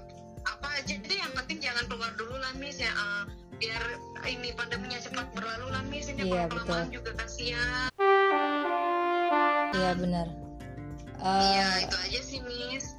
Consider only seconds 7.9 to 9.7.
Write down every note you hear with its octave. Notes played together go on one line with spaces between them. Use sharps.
G4
D4
F4
D4